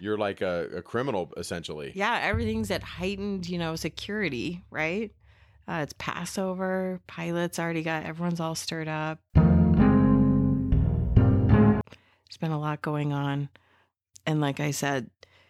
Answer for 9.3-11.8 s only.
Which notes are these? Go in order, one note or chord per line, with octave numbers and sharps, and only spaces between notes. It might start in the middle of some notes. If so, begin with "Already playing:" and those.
E2 D#3 F3 A3
F#1 G3 G#3 C4
A#1 D#2
G2 A#2 G3 C4
D2 A2 G3 G#3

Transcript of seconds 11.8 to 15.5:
There's been a lot going on. And like I said,